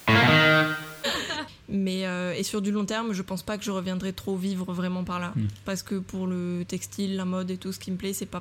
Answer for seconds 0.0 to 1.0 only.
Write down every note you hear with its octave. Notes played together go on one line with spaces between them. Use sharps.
A2
A#3
B2
D#3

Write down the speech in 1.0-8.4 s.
mais euh, et sur du long terme, je pense pas que je reviendrai trop vivre vraiment par là, Mm. parce que pour le textile, la mode et tout ce qui me plaît, c'est pas